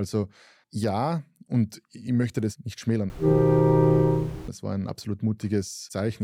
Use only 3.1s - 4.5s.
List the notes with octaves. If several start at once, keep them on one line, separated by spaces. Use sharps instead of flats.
B2 D#3 F3 D#4 G4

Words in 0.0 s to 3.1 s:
Also ja, und ich möchte das nicht schmälern.